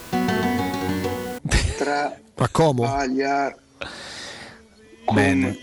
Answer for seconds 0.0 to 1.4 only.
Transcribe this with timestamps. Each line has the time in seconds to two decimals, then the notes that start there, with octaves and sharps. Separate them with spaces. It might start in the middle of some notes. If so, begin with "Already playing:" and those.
Already playing: E2
0.12 F#3 B3
0.28 A3
0.35 F#2
0.43 B3
0.58 F#3 C#4
0.73 C#4
0.81 F#2
0.89 D4
1.03 F#3 B3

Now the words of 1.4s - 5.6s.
tra a Como? Pagliar con Bene.